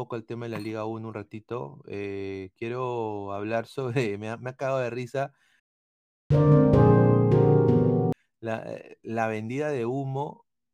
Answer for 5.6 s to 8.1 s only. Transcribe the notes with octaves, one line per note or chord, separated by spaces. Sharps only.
D3 A#4 C5 D5
G#3 C4
A#2 F3 D4 G#4 C5
D3 F#4 G4 A#4
E3 B3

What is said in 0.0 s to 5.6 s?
poco al tema de la Liga 1 un ratito, eh, quiero hablar sobre, me ha, me cagado de risa